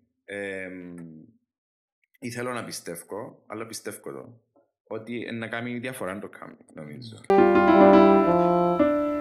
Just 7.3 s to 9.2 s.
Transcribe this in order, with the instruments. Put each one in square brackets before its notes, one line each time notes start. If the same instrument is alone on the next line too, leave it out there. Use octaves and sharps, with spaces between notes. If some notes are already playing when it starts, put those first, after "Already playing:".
Already playing: [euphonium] G3 [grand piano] G4
[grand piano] F4
F4
E4
[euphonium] G3
[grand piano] D4
E4
[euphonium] F3
[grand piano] D4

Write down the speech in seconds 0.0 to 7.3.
ε, ήθελα να πιστεύω, αλλά πιστεύω το, ότι ε, να κάνει διαφορά το camping, νομίζω.